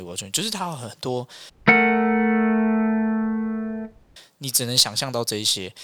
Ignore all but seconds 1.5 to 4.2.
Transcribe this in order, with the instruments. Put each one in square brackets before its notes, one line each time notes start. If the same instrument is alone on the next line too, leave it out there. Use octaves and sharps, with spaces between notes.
[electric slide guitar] A3 A#4 F#5